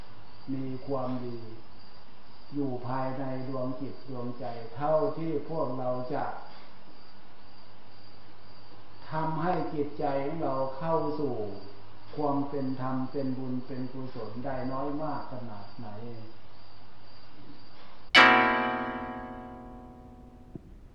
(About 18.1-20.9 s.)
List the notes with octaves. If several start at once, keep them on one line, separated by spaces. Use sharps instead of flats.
B2 A#3 C4 E4 D5 F#5